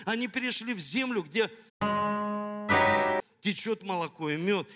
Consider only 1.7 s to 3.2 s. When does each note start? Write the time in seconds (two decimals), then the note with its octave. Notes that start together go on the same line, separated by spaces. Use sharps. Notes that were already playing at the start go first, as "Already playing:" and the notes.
1.81 G#3
2.69 F#3 D#4 G4 B4 E5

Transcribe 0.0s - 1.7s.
Они перешли в землю, где